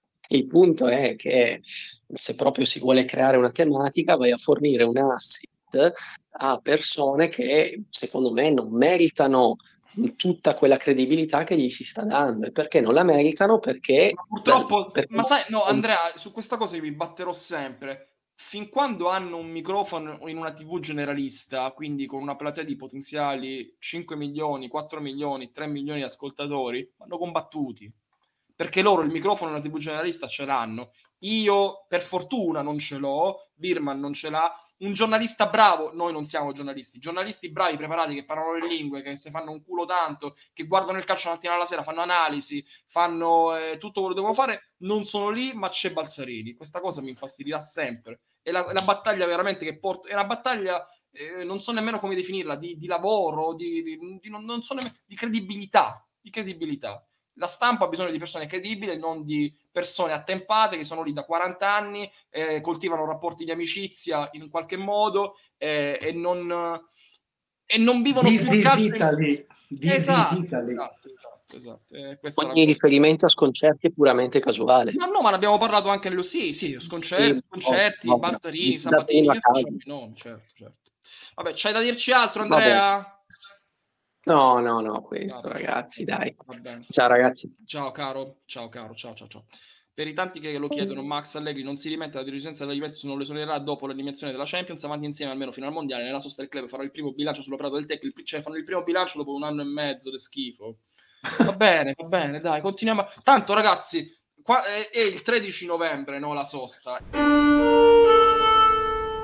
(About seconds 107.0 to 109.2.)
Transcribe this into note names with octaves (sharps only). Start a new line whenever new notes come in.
D4
A#4
A4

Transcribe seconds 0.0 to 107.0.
Il punto è che se proprio si vuole creare una tematica, vai a fornire un assist a persone che secondo me non meritano tutta quella credibilità che gli si sta dando. E perché non la meritano perché ma purtroppo perché... ma sai no Andrea su questa cosa io mi batterò sempre. Fin quando hanno un microfono in una tv generalista quindi con una platea di potenziali 5 milioni 4 milioni 3 milioni di ascoltatori vanno combattuti perché loro il microfono una tv generalista ce l'hanno io per fortuna non ce l'ho, Birman non ce l'ha, un giornalista bravo, noi non siamo giornalisti, giornalisti bravi, preparati, che parlano le lingue, che si fanno un culo tanto, che guardano il calcio la mattina alla sera, fanno analisi, fanno eh, tutto quello che devono fare, non sono lì, ma c'è Balzarini. Questa cosa mi infastidirà sempre. È la, la battaglia veramente che porto, è una battaglia, eh, non so nemmeno come definirla, di, di lavoro, di, di non, non so nemmeno, di credibilità, di credibilità la stampa ha bisogno di persone credibili, non di persone attempate che sono lì da 40 anni, eh, coltivano rapporti di amicizia in qualche modo eh, e, non, e non vivono This più il calcio. Italy. This esatto, Italy. esatto, esatto, esatto. Eh, Ogni riferimento a sconcerti è puramente casuale. No, no, ma ne abbiamo parlato anche nello sì, sì, sconcerti, sì, sconcerti no, Balzarini, Sabatini, no, certo, certo. Vabbè, c'hai da dirci altro, Andrea? Vabbè. No, no, no, questo no, ragazzi, dai. Ciao ragazzi. Ciao caro, ciao caro, ciao ciao ciao. Per i tanti che lo chiedono, Max Allegri non si rimette alla dirigenza della Juventus, non lo esonerà dopo l'eliminazione della Champions, avanti insieme almeno fino al Mondiale, nella sosta del club farà il primo bilancio sull'operato del tecnico, cioè fanno il primo bilancio dopo un anno e mezzo di schifo. Va bene, va bene, dai, continuiamo. Tanto ragazzi, qua, è, è, il 13 novembre no, la sosta.